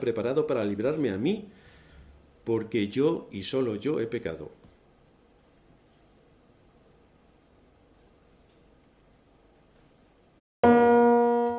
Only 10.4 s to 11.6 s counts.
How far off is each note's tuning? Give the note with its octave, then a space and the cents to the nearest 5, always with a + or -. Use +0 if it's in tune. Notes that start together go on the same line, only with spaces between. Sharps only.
A#3 +35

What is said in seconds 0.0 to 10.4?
preparado para librarme a mí porque yo y solo yo he pecado.